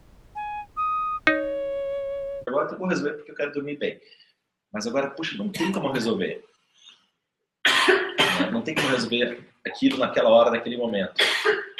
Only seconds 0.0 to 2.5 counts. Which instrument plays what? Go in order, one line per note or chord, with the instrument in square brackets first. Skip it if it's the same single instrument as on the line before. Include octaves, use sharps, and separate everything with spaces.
[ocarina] G#5
D#6
[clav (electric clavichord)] D#4 [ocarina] C#5